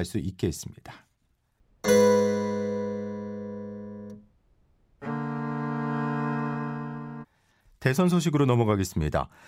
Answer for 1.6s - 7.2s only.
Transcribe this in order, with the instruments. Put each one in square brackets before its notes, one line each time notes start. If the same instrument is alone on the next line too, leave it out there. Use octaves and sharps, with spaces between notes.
[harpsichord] G#2 B4
[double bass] D3 A#3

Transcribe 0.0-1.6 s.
수 있게 했습니다.